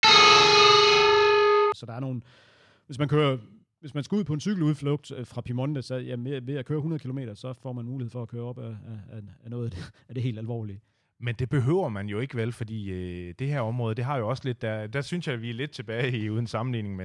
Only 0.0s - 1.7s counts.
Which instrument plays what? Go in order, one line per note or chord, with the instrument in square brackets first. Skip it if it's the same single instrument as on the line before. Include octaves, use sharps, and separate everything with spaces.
[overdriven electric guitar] G#4 A4